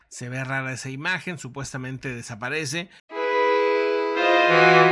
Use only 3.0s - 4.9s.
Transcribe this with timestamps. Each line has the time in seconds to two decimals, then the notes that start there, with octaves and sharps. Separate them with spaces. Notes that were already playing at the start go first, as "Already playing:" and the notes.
3.12 E4 G#4 B4
4.15 F4 C5 D#5
4.48 E3 F#4 G#5